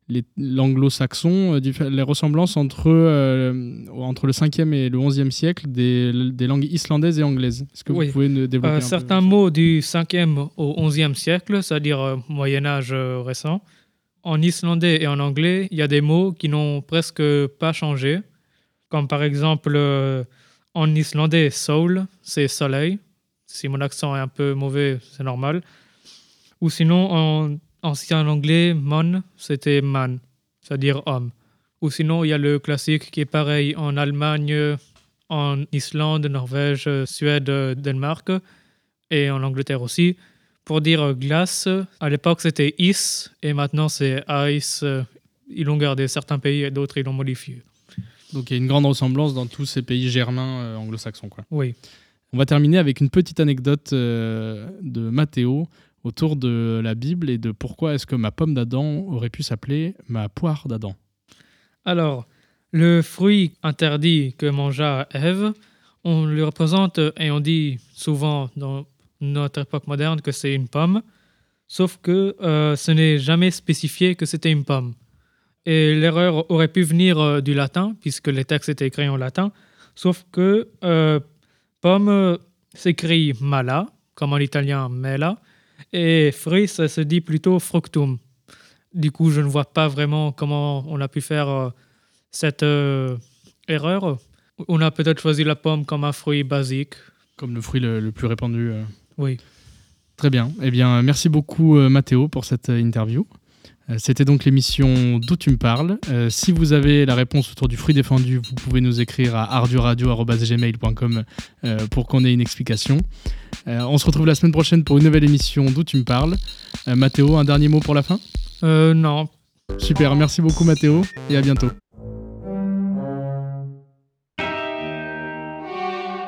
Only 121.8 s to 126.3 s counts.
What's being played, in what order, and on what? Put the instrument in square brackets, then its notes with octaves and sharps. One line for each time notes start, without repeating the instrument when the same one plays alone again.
[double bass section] A1
G3
C#3
[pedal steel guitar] D#4 G4 E5
[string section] D#2
G3 F#4 G4